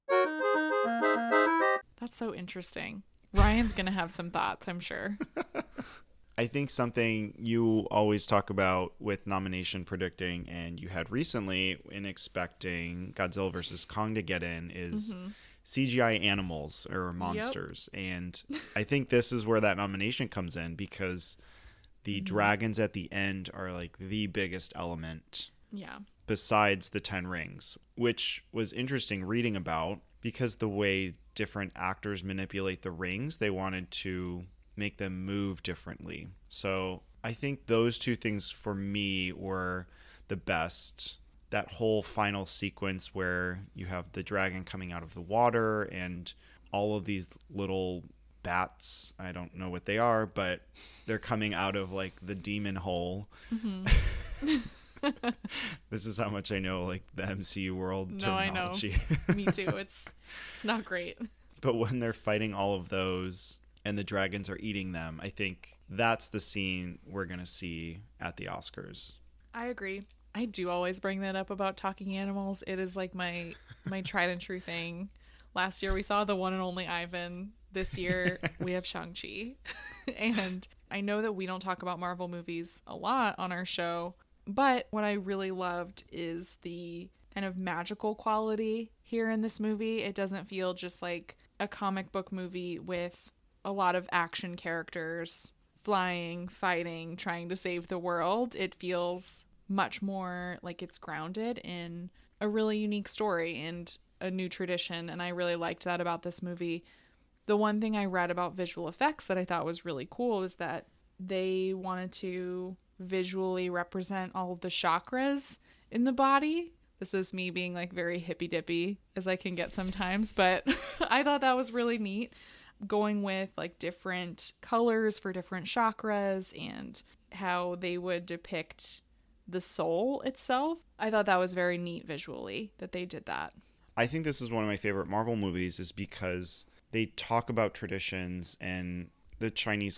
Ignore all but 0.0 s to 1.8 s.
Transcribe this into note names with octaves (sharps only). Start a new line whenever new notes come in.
F#4 A#4 C#5
D#4
G#4 C5
D#4
G#4 C5
A#3
D#4 G#4 C5 E5
A#3
D#4 G#4 C5 E5
E4
G4 C5 D#5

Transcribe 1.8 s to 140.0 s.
That's so interesting. Ryan's going to have some thoughts, I'm sure. I think something you always talk about with nomination predicting, and you had recently in expecting Godzilla versus Kong to get in, is mm-hmm. CGI animals or monsters. Yep. And I think this is where that nomination comes in because the mm-hmm. dragons at the end are like the biggest element. Yeah. Besides the Ten Rings, which was interesting reading about because the way different actors manipulate the rings, they wanted to make them move differently. So I think those two things for me were the best. That whole final sequence where you have the dragon coming out of the water and all of these little bats. I don't know what they are, but they're coming out of like the demon hole. Mm-hmm. this is how much I know like the MCU world no, terminology. I know. Me too. It's it's not great. But when they're fighting all of those and the dragons are eating them. I think that's the scene we're going to see at the Oscars. I agree. I do always bring that up about talking animals. It is like my my tried and true thing. Last year we saw the one and only Ivan. This year yes. we have Shang-Chi. and I know that we don't talk about Marvel movies a lot on our show, but what I really loved is the kind of magical quality here in this movie. It doesn't feel just like a comic book movie with a lot of action characters flying, fighting, trying to save the world. It feels much more like it's grounded in a really unique story and a new tradition. And I really liked that about this movie. The one thing I read about visual effects that I thought was really cool is that they wanted to visually represent all of the chakras in the body. This is me being like very hippy dippy as I can get sometimes, but I thought that was really neat going with like different colors for different chakras and how they would depict the soul itself. I thought that was very neat visually that they did that. I think this is one of my favorite Marvel movies is because they talk about traditions and the Chinese